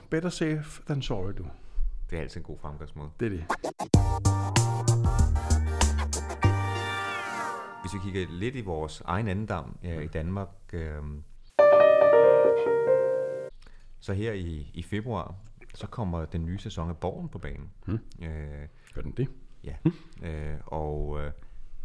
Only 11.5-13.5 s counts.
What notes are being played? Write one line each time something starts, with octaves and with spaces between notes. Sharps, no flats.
D5
D5
D#5
D5
A#4
C5
A#4
A#4
C5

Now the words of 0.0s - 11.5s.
Better safe than sorry, du. Det er altid en god fremgangsmåde. Det er det. Hvis vi kigger lidt i vores egen andendam ja, i Danmark, øh,